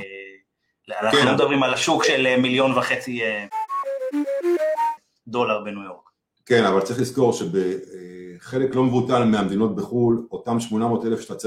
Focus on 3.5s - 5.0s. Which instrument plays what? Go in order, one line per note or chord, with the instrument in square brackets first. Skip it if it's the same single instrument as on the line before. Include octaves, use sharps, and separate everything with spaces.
[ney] A5
C#6
C#5
C5
D4
C#5
F4
D#5
A#5